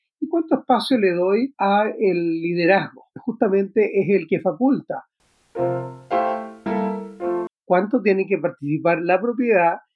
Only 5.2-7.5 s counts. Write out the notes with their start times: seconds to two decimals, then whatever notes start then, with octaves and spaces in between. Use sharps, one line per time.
5.55 C3 F3 C4 F4 A#4
6.11 A3 E4 G4 C5 F5
6.66 G3 A#3 E4 A4
7.20 F3 A3 C4 F4